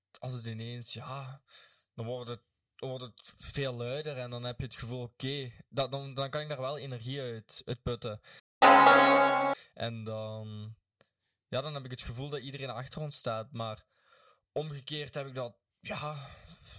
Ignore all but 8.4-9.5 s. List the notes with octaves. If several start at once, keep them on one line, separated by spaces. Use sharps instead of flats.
C#3 G#3 C4 C#4
C#4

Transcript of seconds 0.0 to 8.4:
als het ineens, ja, dan wordt het, wordt het veel luider en dan heb je het gevoel, oké, dat dan, dan kan ik daar wel energie uit, uit putten.